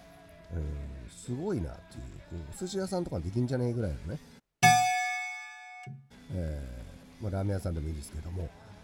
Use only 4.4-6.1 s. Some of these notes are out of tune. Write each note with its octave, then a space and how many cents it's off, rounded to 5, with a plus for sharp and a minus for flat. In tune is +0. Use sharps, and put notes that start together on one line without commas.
F#5 -15 A5 -40 D6 +40